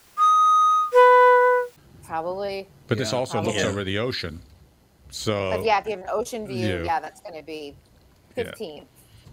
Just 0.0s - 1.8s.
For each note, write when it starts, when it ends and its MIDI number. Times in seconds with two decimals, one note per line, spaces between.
0.19 0.81 87
0.93 1.59 71